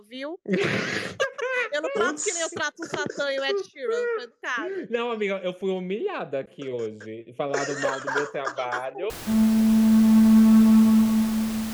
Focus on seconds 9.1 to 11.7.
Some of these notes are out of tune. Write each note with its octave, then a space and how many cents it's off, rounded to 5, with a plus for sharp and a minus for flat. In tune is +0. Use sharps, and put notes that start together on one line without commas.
A3 +5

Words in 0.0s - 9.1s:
viu? eu não trato que nem eu trato o Satã e o Ed Sheeran, eu sou educada. Não, amiga, eu fui humilhada aqui hoje. Falaram mal do meu trabalho.